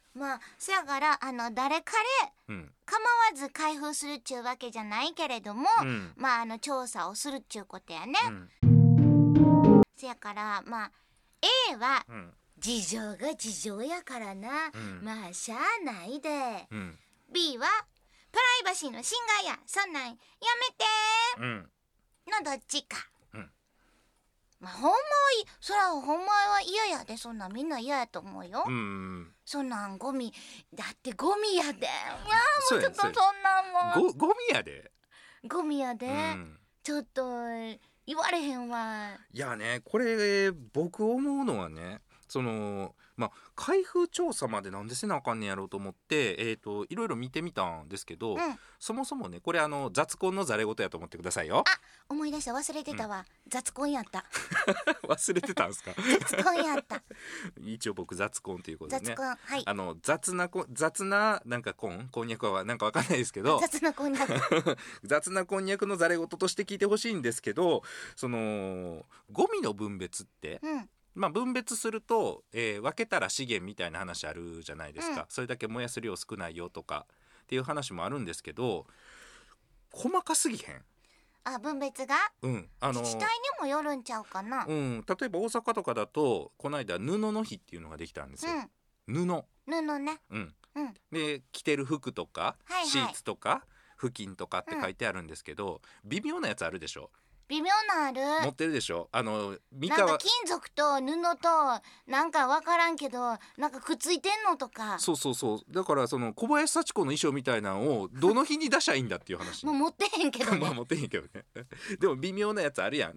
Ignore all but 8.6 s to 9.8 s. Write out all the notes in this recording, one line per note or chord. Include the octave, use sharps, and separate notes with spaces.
A#2 D#3 A#3 B3
D3 D4
E3 C4 D4 D#4
G#3 C4 C#4 G4 G#4 A#4